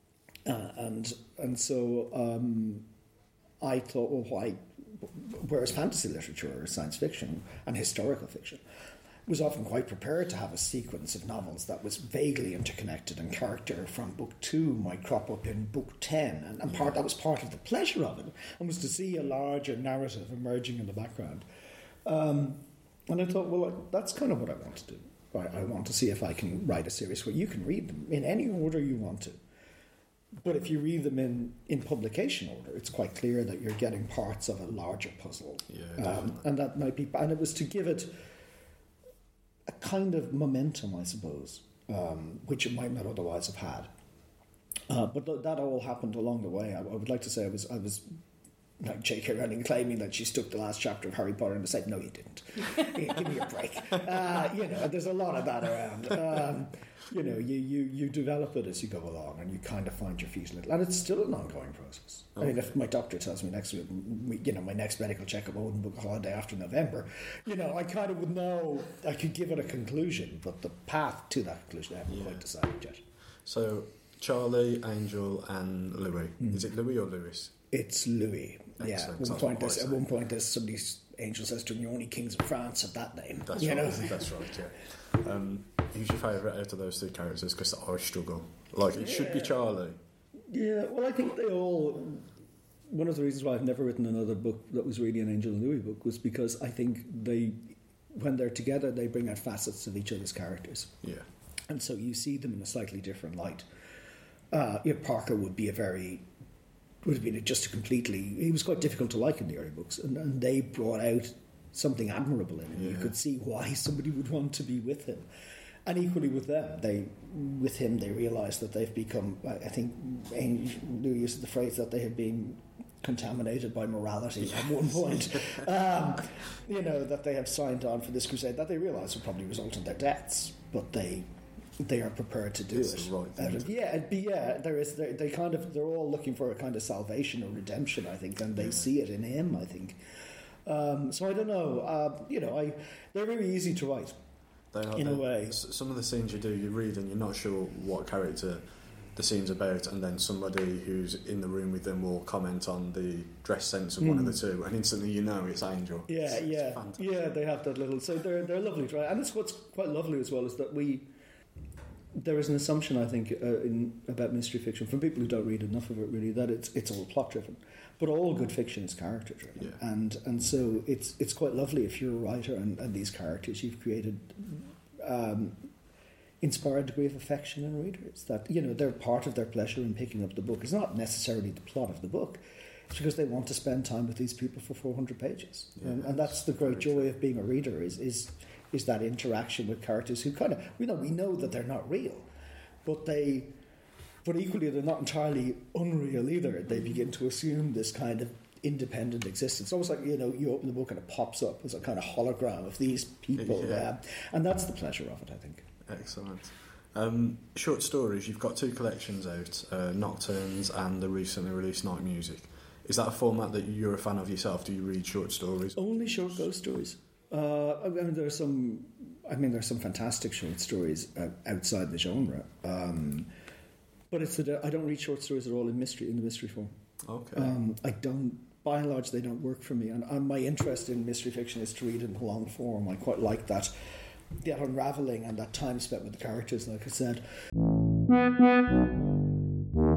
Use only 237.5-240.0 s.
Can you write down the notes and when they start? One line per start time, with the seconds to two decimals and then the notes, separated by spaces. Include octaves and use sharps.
237.52 A1
238.09 B3
238.39 B3
238.68 B1
238.93 G1
239.74 D#2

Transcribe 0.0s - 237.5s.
uh, and and so um, I thought, well, why? Whereas fantasy literature or science fiction and historical fiction was often quite prepared to have a sequence of novels that was vaguely interconnected, and character from book two might crop up in book ten, and, and part that was part of the pleasure of it, and was to see a larger narrative emerging in the background. Um, and I thought, well, that's kind of what I want to do. I, I want to see if I can write a series where you can read them in any order you want to. But if you read them in, in publication order, it's quite clear that you're getting parts of a larger puzzle. Yeah, um, and that might be, and it was to give it a kind of momentum, I suppose, um, which it might not otherwise have had. Uh, but th- that all happened along the way. I, I would like to say I was, I was like J.K. Rowling claiming that she stuck the last chapter of Harry Potter and I said, "No, you didn't. Give me a break." Uh, you know, there's a lot of that around. Um, you know, you, you you develop it as you go along, and you kind of find your feet a little, and it's still an ongoing process. I mean, if my doctor tells me next week, you know, my next medical checkup, I wouldn't book a holiday after November. You know, I kind of would know I could give it a conclusion, but the path to that conclusion I haven't quite decided yet. So Charlie, Angel, and Louis. Hmm. Is it Louis or Louis? It's Louis. Yeah. At one point, there's, at one point, there's somebody's angel says to him, "You're only kings of France at that name." That's you right. know? That's right. Yeah. Um, who's your favourite out of those three characters? Because I struggle. Like it should be Charlie. Yeah, well, I think they all. One of the reasons why I've never written another book that was really an Angel and Louis book was because I think they, when they're together, they bring out facets of each other's characters. Yeah. And so you see them in a slightly different light. Uh, yeah, Parker would be a very, would have been just a completely, he was quite difficult to like in the early books, and, and they brought out something admirable in him. You could see why somebody would want to be with him. and equally with them, they with him they realise that they've become. I I think Lou uses the phrase that they have been contaminated by morality at one point. um, you know that they have signed on for this crusade that they realise will probably result in their deaths, but they they are prepared to do It's it. the right thing Out of- yeah, it'd yeah. There is they, they kind of they're all looking for a kind of salvation or redemption, I think, and they see it in him. I think. Um, so I don't know. Uh, you know, I they're very easy to write. They are, In a way. Some of the scenes you do, you read and you're not sure what character the scene's about, and then somebody who's in the room with them will comment on the dress sense of one of the two, and instantly you know it's Angel. Hmm. Yeah, It's- it's yeah, fantastic. yeah. They have that little. So they're they're lovely to write, and it's what's quite lovely as well is that we. There is an assumption, I think, uh, in, about mystery fiction from people who don't read enough of it, really, that it's it's all plot driven, but all good fiction is character driven, Yeah. and and so it's it's quite lovely if you're a writer and, and these characters you've created um, inspire a degree of affection in readers. That you know they're part of their pleasure in picking up the book. It's not necessarily the plot of the book. It's because they want to spend time with these people for 400 pages, Yeah, and, and that's the great joy true. of being a reader. Is is is that interaction with characters who kind of we know we know that they're not real, but they. But equally, they're not entirely unreal either. They begin to assume this kind of independent existence. Almost like you know, you open the book and it pops up as a kind of hologram of these people, Yeah. uh, and that's the pleasure of it. I think. Excellent. Um, short stories, you've got two collections out uh, Nocturnes and the recently released Night Music. Is that a format that you're a fan of yourself? Do you read short stories? Only short ghost stories. Uh, I mean, there are some. I mean, there are some fantastic short stories uh, outside the genre. Um, but it's that I don't read short stories at all in mystery in the mystery form. Okay. Um, I don't. By and large, they don't work for me. And, and my interest in mystery fiction is to read in the long form. I quite like that, that unraveling and that time spent with the characters. Like I said,